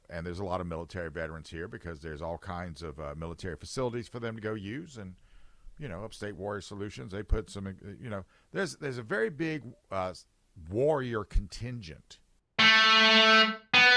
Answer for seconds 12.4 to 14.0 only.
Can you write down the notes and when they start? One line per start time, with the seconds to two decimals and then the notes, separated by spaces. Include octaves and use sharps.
12.59 A3
13.74 B3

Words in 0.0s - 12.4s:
and there's a lot of military veterans here because there's all kinds of uh, military facilities for them to go use and you know, Upstate Warrior Solutions. They put some, you know, there's there's a very big uh, warrior contingent